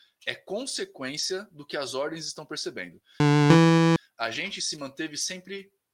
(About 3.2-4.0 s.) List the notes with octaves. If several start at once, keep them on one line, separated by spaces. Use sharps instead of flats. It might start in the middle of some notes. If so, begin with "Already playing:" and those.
Already playing: D3
E3